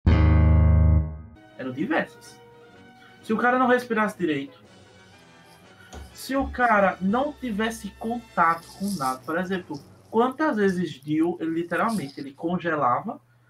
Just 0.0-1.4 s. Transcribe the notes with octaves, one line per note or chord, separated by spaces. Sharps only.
D#2 G#2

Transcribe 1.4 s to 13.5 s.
eram diversas. Se o cara não respirasse direito, se o cara não tivesse contato com nada, por exemplo, quantas vezes Dio, ele literalmente, ele congelava